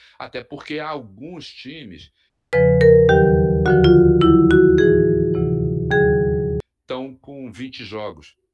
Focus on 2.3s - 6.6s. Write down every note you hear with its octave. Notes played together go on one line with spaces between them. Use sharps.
E2 C#3 F3 B4
A#4
D#2 D#3 F#3 G4
D2 D3 F3 F#4
F4
D#2 D#3 F#3 E4
F#4
A2 E3 G#4
D2 C3 E3
D#2 D3 F#3 G#4